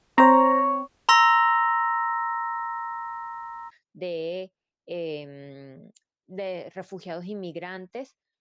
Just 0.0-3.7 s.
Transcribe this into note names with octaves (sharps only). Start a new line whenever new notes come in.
C4 C5 C#5 A#5
A#5 C6 E6 A#6